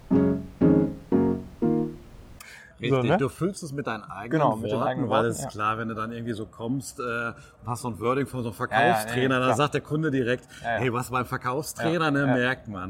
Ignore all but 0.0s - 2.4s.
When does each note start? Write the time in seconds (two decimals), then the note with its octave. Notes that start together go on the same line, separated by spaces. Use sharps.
0.11 F#2 C#3 G#3 C#4
0.61 F2 D#3 G#3 C#4
1.12 F#2 C#3 F#3 A#3
1.62 D#3 A#3 F4